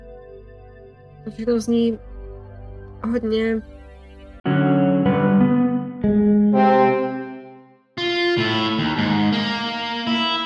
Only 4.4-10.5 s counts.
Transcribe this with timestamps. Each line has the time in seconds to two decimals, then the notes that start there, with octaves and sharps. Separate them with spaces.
4.46 D3 F#3 C#4 F#4
5.05 D3 G3 B4 F#5
5.40 B3
6.04 G#3
6.53 C3 C4
7.98 F4
8.37 A2 E4
8.79 D#2
8.98 G#2
9.32 A#3
10.07 E4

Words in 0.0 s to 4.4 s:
to všechno zní hodně,